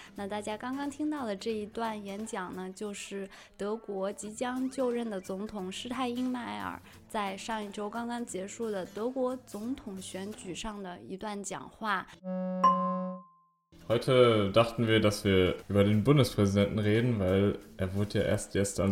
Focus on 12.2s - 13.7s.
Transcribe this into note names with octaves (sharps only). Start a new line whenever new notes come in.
F#3
C6